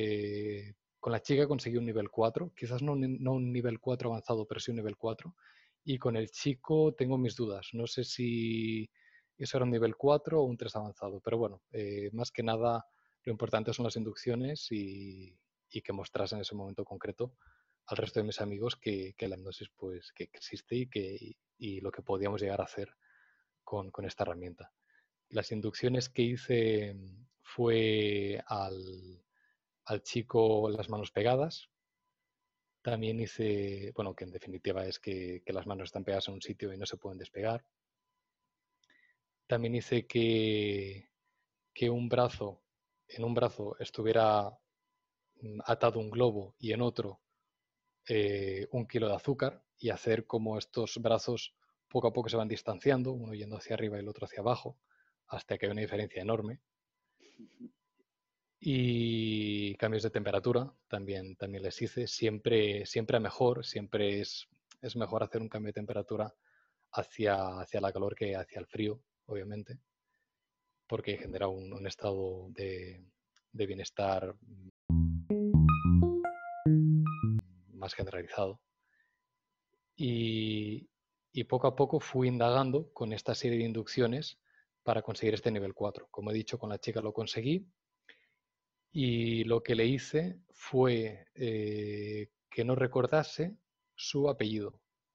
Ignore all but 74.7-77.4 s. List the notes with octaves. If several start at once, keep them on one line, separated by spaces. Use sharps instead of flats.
E2
G#3
D#2
D#6
F2
F4
F5
D#3
D#6
A2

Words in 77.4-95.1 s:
más generalizado. Y, poco a poco fui indagando con esta serie de inducciones para conseguir este nivel 4. Como he dicho, con la chica lo conseguí y lo que le hice fue eh, que no recordase su apellido.